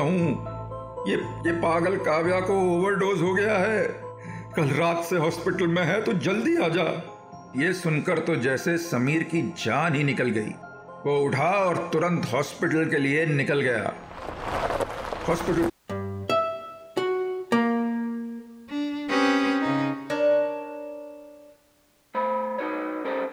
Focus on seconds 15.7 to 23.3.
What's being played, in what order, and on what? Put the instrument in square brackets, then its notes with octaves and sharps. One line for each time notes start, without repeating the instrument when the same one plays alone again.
[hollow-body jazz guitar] G2
E5
F#4
A#3
[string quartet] D4
C4 C#4 G4 B4 D#6
C#3 D#4
[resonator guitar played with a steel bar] D4 A#4 C#5
[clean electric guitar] A3 C5 B5
D#4 F#4 B4 C#5
C#4 G4 A4 A#4 C5 D5